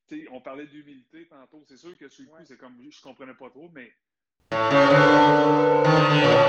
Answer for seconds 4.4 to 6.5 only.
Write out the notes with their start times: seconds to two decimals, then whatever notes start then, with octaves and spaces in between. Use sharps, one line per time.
4.52 A2
4.71 C#3 C#5
4.84 C5
4.90 D3
4.96 B4
5.08 A#4
5.28 A4
5.46 A#4
5.59 B4
5.71 C5
5.84 D#3
5.96 D3
6.10 D3
6.22 A#2 C#5
6.32 B2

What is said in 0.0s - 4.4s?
on parlait d'humilité tantôt. C'est sûr que sur le coup, c'est comme, je comprenais pas trop, mais